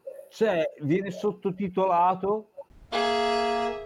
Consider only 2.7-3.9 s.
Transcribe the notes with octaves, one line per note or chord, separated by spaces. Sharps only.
A#3 G#4 E5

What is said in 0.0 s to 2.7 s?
c'è viene sottotitolato